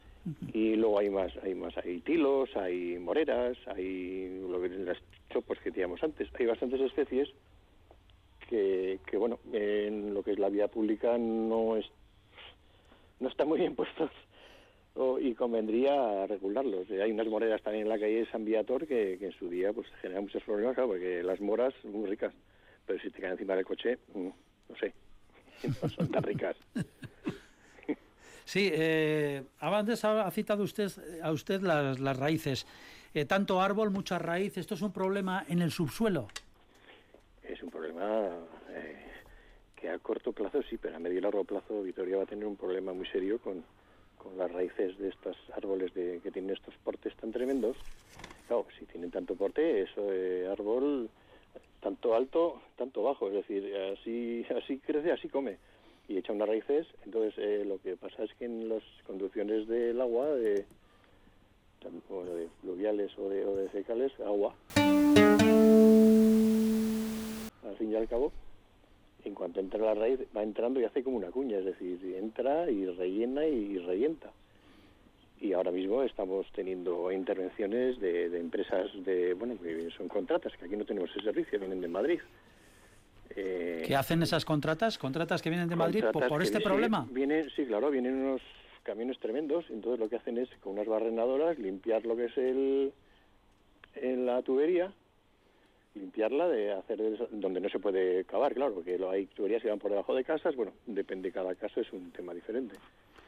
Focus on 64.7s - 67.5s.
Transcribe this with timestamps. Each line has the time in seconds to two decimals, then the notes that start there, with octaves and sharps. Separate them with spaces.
64.76 D4
65.16 G#3
65.39 A3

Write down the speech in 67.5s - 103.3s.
al fin y al cabo, en cuanto entra la raíz, va entrando y hace como una cuña, es decir, entra y rellena y revienta y ahora mismo estamos teniendo intervenciones de, empresas de bueno que son contratas que aquí no tenemos ese servicio vienen de Madrid eh, ¿Qué hacen esas contratas? ¿Contratas que vienen de Madrid por, este problema? Vienen, sí, claro, vienen unos camiones tremendos, entonces lo que hacen es con unas barrenadoras limpiar lo que es el en la tubería, limpiarla de hacer donde no se puede cavar, claro, porque hay tuberías que van por debajo de casas, bueno, depende cada caso, es un tema diferente